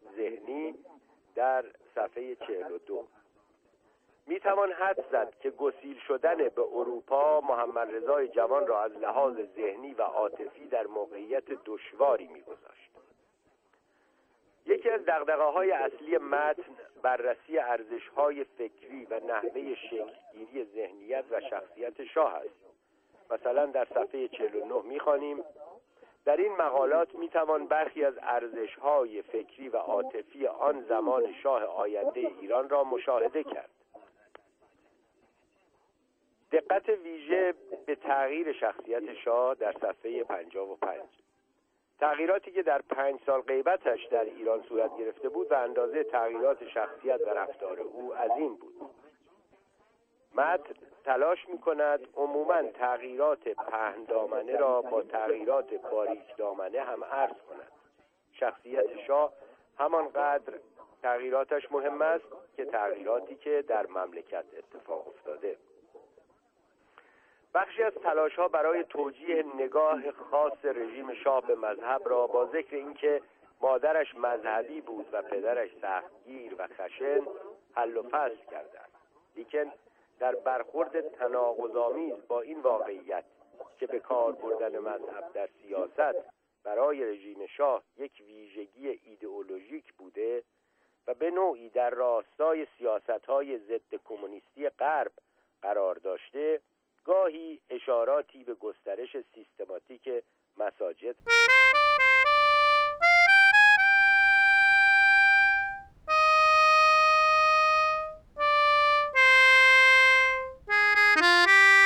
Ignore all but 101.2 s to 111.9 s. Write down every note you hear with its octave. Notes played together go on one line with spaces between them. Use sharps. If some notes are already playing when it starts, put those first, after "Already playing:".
A#4
C5
D5
C5
D5
F5
G5
G#5
G5
D#5
D5
C5
G#4
G#4
D#4
F4
G4